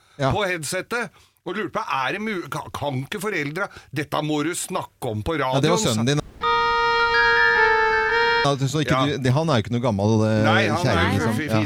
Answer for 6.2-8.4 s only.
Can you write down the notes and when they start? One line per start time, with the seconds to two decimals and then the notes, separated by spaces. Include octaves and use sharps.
6.43 A#4 D#6
7.00 F6
7.14 G#6
7.19 G6
7.37 A6
7.55 A4 A6
7.93 G6
8.11 A#4